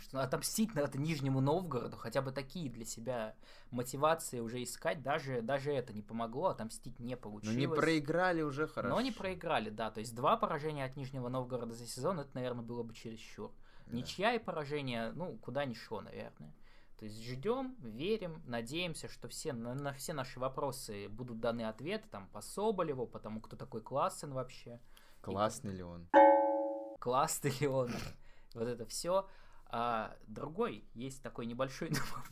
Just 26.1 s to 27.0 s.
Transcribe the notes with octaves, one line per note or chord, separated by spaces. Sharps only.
D#4 E4 C#5 E5 G5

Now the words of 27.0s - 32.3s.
Классный ли он? Вот это все. А другой, есть такой небольшой